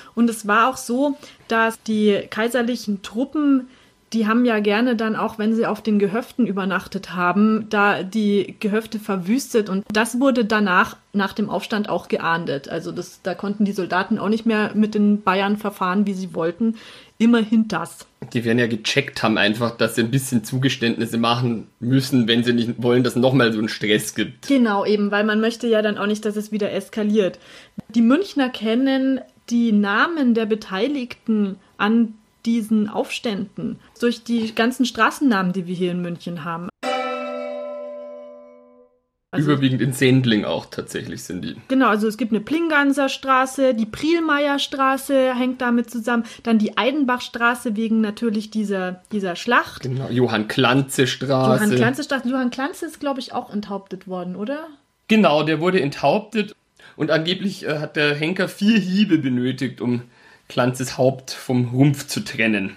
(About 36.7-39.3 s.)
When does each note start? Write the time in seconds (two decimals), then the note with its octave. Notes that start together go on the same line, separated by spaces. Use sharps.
36.83 B3 D5 E5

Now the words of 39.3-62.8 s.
Also, Überwiegend in Sendling auch tatsächlich sind die. genau, also es gibt eine Plinganser Straße, die Prielmeier Straße hängt damit zusammen, dann die Eidenbachstraße wegen natürlich dieser, dieser Schlacht. Genau, Johann Klanze Straße. Johann Klanze Straße. Johann Klanze ist, glaube ich, auch enthauptet worden, oder? Genau, der wurde enthauptet und angeblich äh, hat der Henker vier Hiebe benötigt, um Klanzes Haupt vom Rumpf zu trennen.